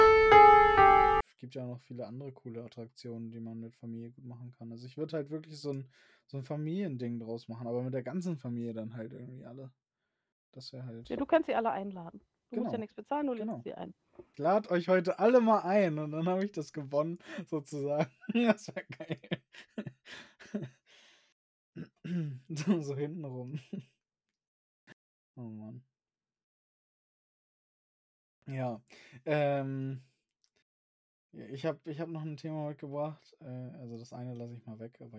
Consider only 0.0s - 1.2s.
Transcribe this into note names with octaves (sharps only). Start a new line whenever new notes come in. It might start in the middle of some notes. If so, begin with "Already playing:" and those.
Already playing: A4
G#4
G4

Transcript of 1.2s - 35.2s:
es gibt ja noch viele andere coole Attraktionen, die man mit Familie gut machen kann. Also ich würde halt wirklich so ein, so ein Familiending draus machen, aber mit der ganzen Familie dann halt irgendwie alle. Das wäre halt. Ja, du kannst sie alle einladen. Du musst Genau. ja nichts bezahlen, du lädst Genau. sie ein. Ich lade euch heute alle mal ein und dann habe ich das gewonnen, sozusagen. Das wäre geil. so, so hintenrum. Oh Mann. Ja. Ähm, ich habe ich hab noch ein Thema mitgebracht. Äh, also das eine lasse ich mal weg, aber